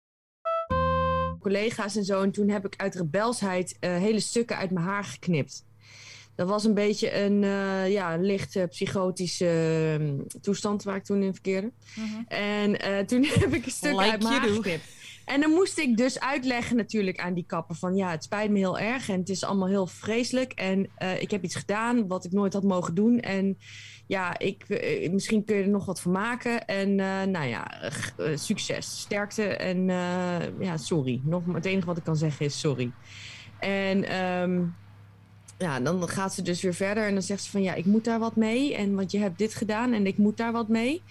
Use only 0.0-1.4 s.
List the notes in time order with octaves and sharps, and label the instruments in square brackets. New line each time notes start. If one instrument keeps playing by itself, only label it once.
[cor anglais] E5
[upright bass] E2 [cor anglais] C5